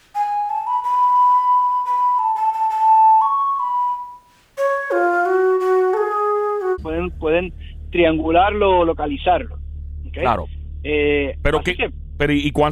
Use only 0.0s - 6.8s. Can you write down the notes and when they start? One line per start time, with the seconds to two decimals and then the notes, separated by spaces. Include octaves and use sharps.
0.15 G#5
0.50 A5
0.67 B5
0.84 B5
1.86 B5
2.19 A5
2.36 A5
2.53 A5
2.70 A5
3.21 C#6
3.56 C#6
3.59 B5
4.58 C#5
4.91 F4
5.26 F#4
5.60 F#4
5.93 A4
5.97 G#4
6.61 F#4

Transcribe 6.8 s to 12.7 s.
pueden, pueden triangularlo o localizarlo. Claro. Eh, Pero, ¿qué, que- pero ¿y, cuán